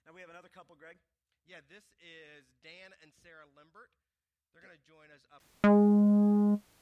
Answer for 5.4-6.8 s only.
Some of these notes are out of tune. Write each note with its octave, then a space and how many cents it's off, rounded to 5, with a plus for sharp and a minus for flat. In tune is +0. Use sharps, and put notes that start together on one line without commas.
G#3 -10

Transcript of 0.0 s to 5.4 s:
Now we have another couple, Greg. Yeah, this is Dan and Sarah Limbert. They're going to join us up.